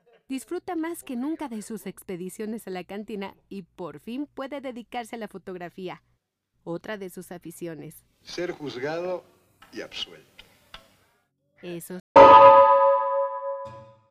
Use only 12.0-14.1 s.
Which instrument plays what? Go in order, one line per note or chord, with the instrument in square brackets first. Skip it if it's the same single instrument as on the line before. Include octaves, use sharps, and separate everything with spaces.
[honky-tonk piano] C#5 A5 B5 D#6